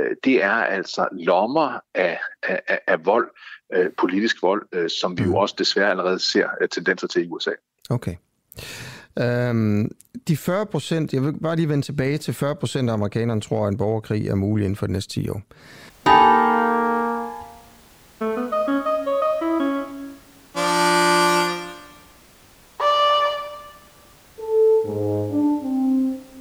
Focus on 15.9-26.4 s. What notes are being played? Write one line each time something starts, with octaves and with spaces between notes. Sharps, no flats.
A#3 D#4 G4 A4 G#5 A5 B5
A3
B3
D#5
C#4
D#5
C#5
D#5
E4
C#4
F3 D4
D5
A4
G#2
D4
C4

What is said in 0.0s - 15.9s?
det er altså lommer af, af, af vold, øh, politisk vold, øh, som vi jo mm. også desværre allerede ser øh, tendenser til i USA. Okay. Øhm, de 40 procent, jeg vil bare lige vende tilbage til 40 procent af amerikanerne tror, at en borgerkrig er mulig inden for de næste 10 år.